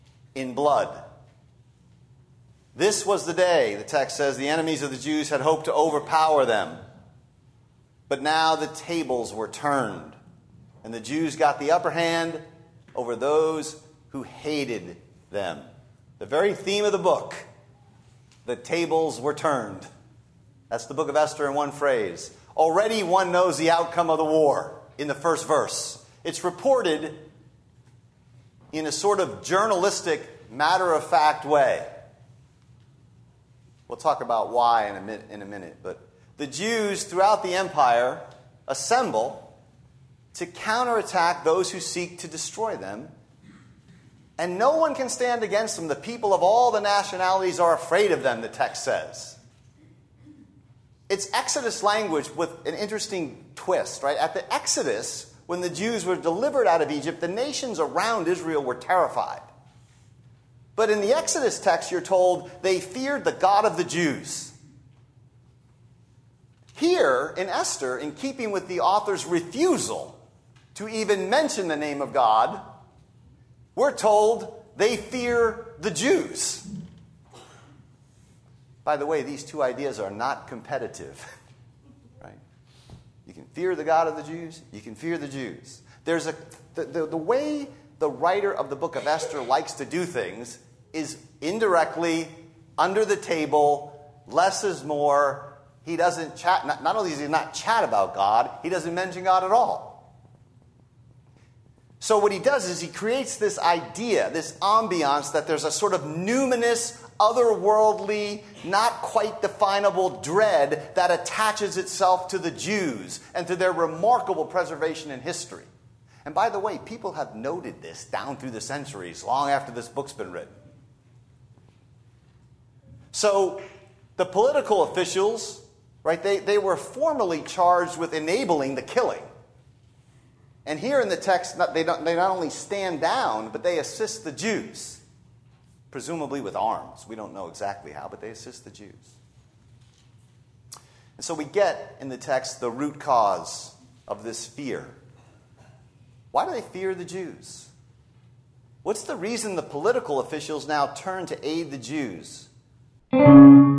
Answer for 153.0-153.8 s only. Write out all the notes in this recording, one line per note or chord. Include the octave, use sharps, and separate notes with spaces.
C4
D4
C#3